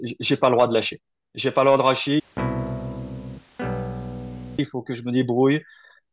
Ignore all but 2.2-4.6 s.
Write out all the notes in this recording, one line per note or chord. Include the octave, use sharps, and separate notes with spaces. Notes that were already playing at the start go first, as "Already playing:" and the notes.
C2 B2 E4
B1 G3 B3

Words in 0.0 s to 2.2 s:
j'ai pas le droit de lâcher. J'ai pas le droit de lâcher.